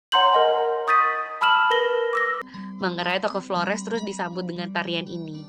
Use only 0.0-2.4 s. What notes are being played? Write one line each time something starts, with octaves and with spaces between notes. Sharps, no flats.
C#5 F#5 A#5 C6 G6 F#7
A#4 D#5 G#5
C#6 D#6 G6 A6 B6 D#7
A5 B5 E6 F6 E7 F#7
A#4 B4 A#6 G7
D6 E6 A#6